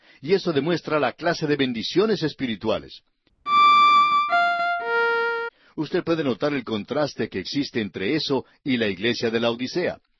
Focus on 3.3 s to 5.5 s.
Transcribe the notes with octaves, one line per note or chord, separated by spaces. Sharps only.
D6
F5
A#4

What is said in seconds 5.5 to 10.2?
Usted puede notar el contraste que existe entre eso y la iglesia de la Odisea.